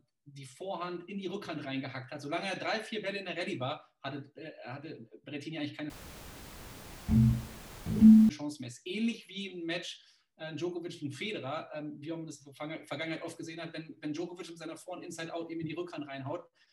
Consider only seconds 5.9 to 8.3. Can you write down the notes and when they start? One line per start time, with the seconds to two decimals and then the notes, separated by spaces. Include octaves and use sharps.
7.08 D1 B2
7.29 F4
7.86 A1
7.99 A3 B3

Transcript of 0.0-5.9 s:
die Vorhand in die Rückhand reingehackt hat. Solange er drei, vier Bälle in der Rallye war, hatte, äh, hatte Berrettini eigentlich keine